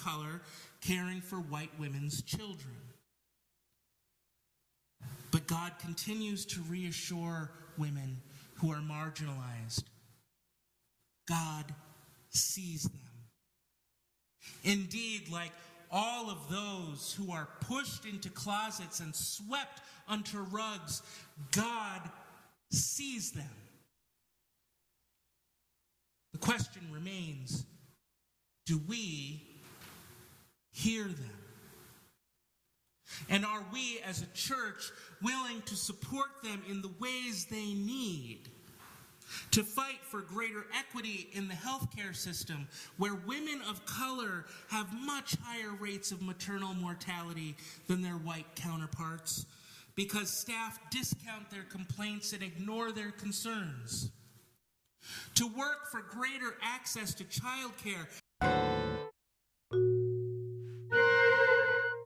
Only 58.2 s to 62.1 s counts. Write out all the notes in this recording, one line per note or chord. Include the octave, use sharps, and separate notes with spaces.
D#2 A2 D3 F#3 A4 B4 C5 F#5
A#2 F#4
A#4 C5 F#6